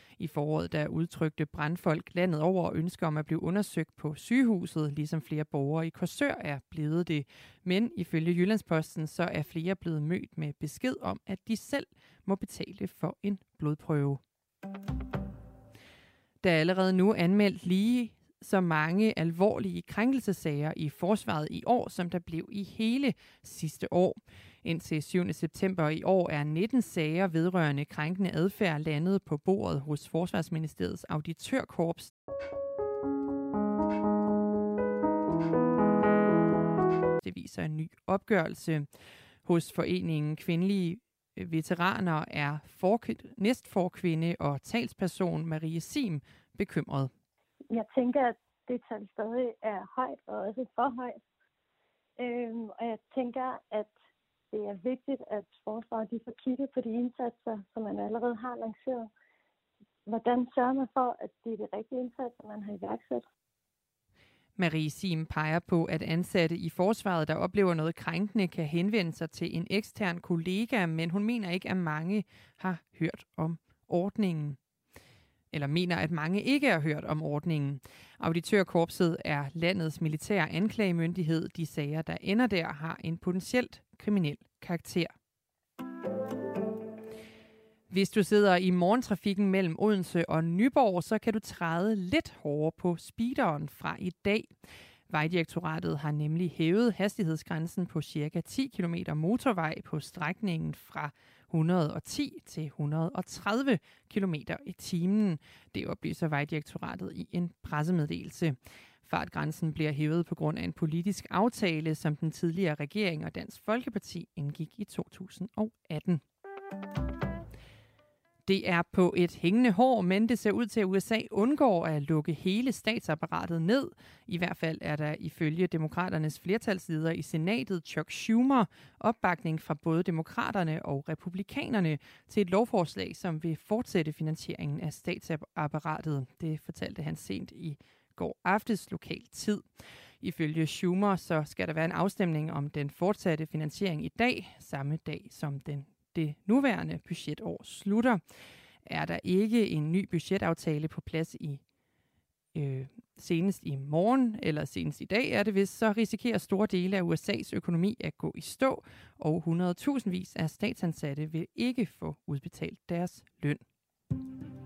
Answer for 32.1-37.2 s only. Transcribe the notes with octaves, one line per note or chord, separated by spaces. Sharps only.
C#5
C#5
G#4
C#4
C#4
G#3
D#4
G#3
G#3
G#4
B4
D#4
E3
B3
G#3
G#3
E3
E3
F#4
B4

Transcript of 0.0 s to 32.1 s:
I foråret der udtrykte brandfolk landet over ønsker om at blive undersøgt på sygehuset, ligesom flere borgere i Korsør er blevet det. Men ifølge Jyllandsposten så er flere blevet mødt med besked om, at de selv må betale for en blodprøve. Der er allerede nu anmeldt lige så mange alvorlige krænkelsesager i forsvaret i år, som der blev i hele sidste år. Indtil 7. september i år er 19 sager vedrørende krænkende adfærd landet på bordet hos Forsvarsministeriets auditørkorps,